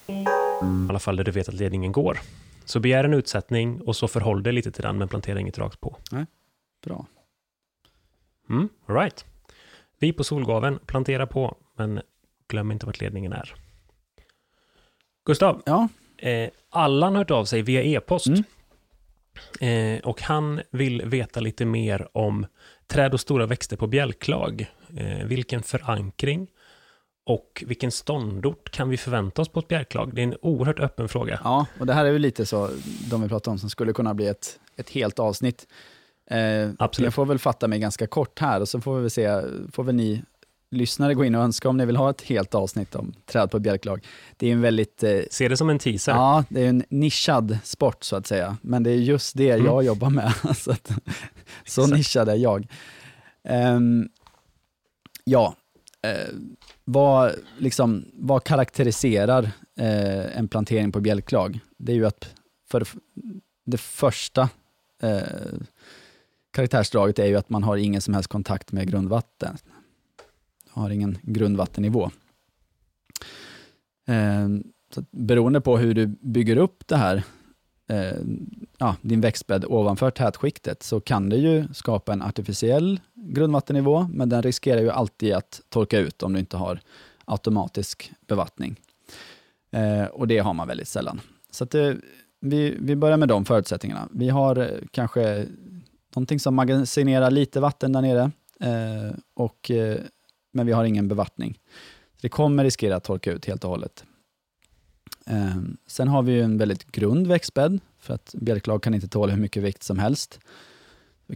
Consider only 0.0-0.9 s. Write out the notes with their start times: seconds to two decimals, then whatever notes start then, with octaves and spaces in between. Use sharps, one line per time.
0.09 G3
0.26 G#4 B4 C#5 G5 G#5 A#5
0.61 F#2